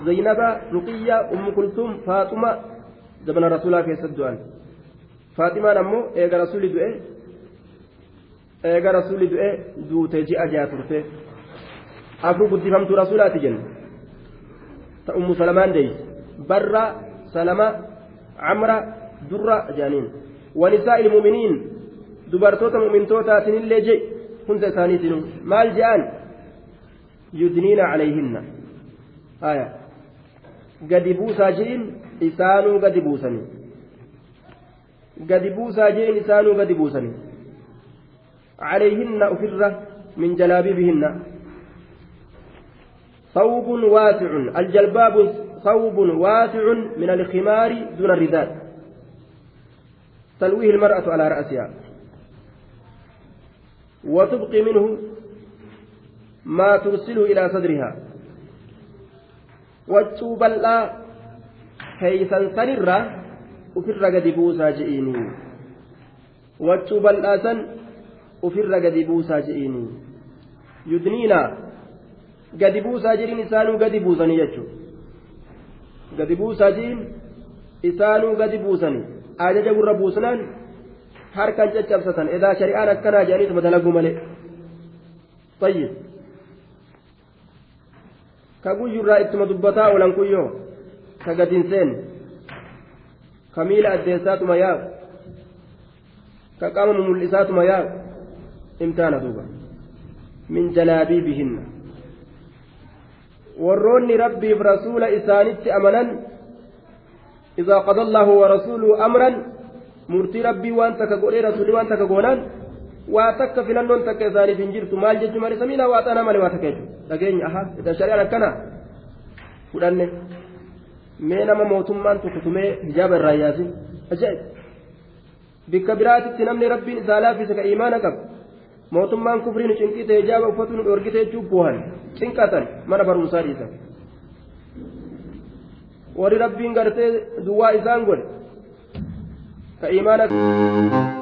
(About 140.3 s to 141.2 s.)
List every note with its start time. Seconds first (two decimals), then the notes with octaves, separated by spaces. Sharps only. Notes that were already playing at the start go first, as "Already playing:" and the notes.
Already playing: G#2
140.81 G#2
140.90 C3